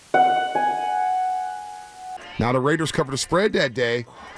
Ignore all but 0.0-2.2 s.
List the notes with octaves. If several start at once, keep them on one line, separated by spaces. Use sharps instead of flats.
F#5
G#5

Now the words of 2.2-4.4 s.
Now, the Raiders covered the spread that day,